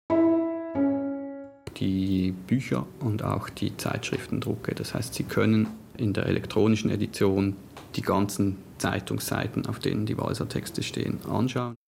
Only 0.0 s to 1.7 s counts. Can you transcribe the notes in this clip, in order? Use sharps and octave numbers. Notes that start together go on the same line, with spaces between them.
E4
C#4